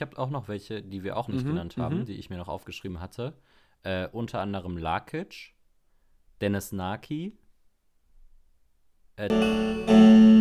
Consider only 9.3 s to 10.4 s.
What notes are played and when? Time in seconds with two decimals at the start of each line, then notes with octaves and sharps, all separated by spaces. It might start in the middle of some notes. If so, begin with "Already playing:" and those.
Already playing: A2 F#3 A3 D4
9.42 F#4
9.88 A2 F#3 A3